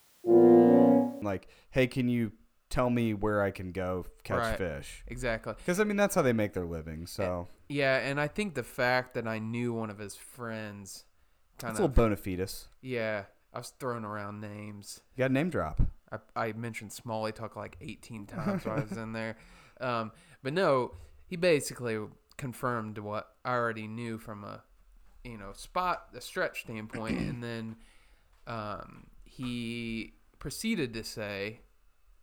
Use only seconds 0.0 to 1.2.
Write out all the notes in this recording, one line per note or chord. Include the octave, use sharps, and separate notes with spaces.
A#2 F3 B3 F4
C#4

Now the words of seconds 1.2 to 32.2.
like, "Hey, can you tell me where I can go catch Right. fish. exactly. Because I mean that's how they make their living. So Yeah, and I think the fact that I knew one of his friends, kind of a little bona fides. yeah, I was throwing around names. You got a name drop. I, I mentioned Smalley Talk like 18 times while I was in there. Um, but no, he basically confirmed what I already knew from a, you know, spot, the stretch standpoint. and then um, he proceeded to say,